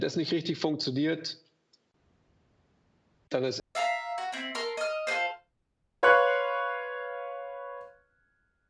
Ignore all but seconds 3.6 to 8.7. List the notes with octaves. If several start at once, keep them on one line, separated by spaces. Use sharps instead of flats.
E5 F5 A5 A#5
F#4
C4 E4
A4 A#4 C6
D#5 F6
F4 A4 B4 C5
B4 C#5 F5 C6 C#6 F#6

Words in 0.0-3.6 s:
das nicht richtig funktioniert, dann ist